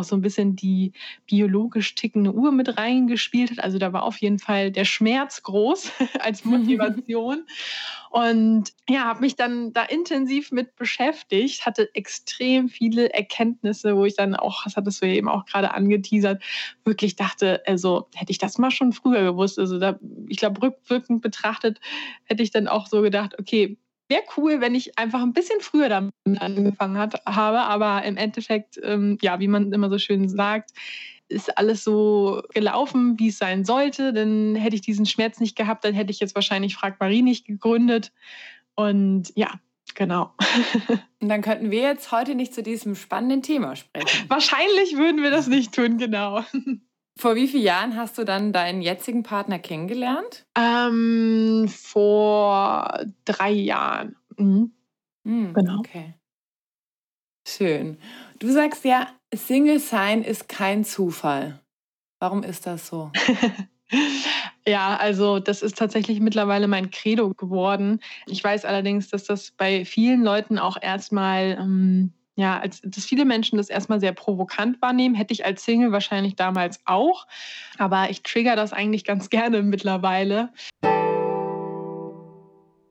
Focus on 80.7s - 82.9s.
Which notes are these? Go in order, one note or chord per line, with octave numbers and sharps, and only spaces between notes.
E3 G3 G4 A4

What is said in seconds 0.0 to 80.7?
so ein bisschen die biologisch tickende Uhr mit reingespielt hat. Also da war auf jeden Fall der Schmerz groß als Motivation. und ja, habe mich dann da intensiv mit beschäftigt, hatte extrem viele Erkenntnisse, wo ich dann auch, das hattest du ja eben auch gerade angeteasert, wirklich dachte, also hätte ich das mal schon früher gewusst. Also da, ich glaube, rückwirkend betrachtet hätte ich dann auch so gedacht, okay, wäre cool, wenn ich einfach ein bisschen früher damit angefangen hat, habe. Aber im Endeffekt, ähm, ja, wie man immer so schön sagt, ist alles so gelaufen, wie es sein sollte. Dann hätte ich diesen Schmerz nicht gehabt, dann hätte ich jetzt wahrscheinlich Frag Marie nicht gegründet. Und ja, genau. Und dann könnten wir jetzt heute nicht zu diesem spannenden Thema sprechen. Wahrscheinlich würden wir das nicht tun, genau. Vor wie vielen Jahren hast du dann deinen jetzigen Partner kennengelernt? Ähm, vor drei Jahren. Mhm. Mhm, genau. Okay. Schön. Du sagst ja, Single sein ist kein Zufall. Warum ist das so? Ja, also das ist tatsächlich mittlerweile mein Credo geworden. Ich weiß allerdings, dass das bei vielen Leuten auch erstmal ähm, ja, als dass viele Menschen das erstmal sehr provokant wahrnehmen, hätte ich als Single wahrscheinlich damals auch. Aber ich trigger das eigentlich ganz gerne mittlerweile.